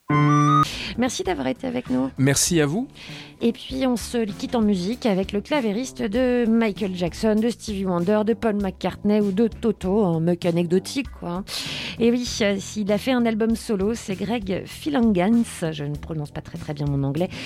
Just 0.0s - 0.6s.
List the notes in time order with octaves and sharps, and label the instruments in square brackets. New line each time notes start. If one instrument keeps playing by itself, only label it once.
[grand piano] D3 [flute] C6
[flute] D6
D#6